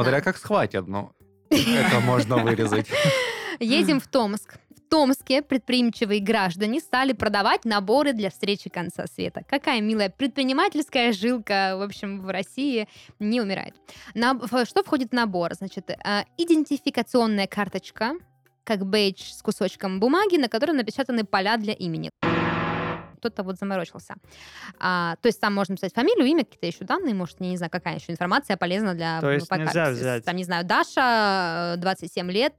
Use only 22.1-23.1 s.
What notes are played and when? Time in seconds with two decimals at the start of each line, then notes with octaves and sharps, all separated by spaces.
22.22 A1 F#2 A#2 E3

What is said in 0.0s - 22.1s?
смотря как схватят, но это можно вырезать. Едем в Томск. В Томске предприимчивые граждане стали продавать наборы для встречи конца света. Какая милая предпринимательская жилка, в общем, в России не умирает. На- что входит в набор? Значит, э, идентификационная карточка, как бейдж с кусочком бумаги, на котором напечатаны поля для имени.